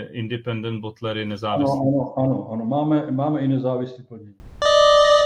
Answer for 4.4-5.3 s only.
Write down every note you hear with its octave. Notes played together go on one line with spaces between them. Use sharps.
D5 D#5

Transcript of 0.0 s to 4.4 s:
independent botlery nezávislé? Ano, ano, ano, ano. Máme, máme i nezávislé plnění.